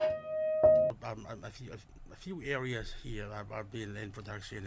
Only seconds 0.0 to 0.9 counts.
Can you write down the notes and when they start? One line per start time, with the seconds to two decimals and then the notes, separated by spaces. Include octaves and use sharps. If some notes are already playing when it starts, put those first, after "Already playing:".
Already playing: D#5
0.63 D#5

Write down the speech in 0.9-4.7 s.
of um, a, few, a few areas here. I've, I've been in production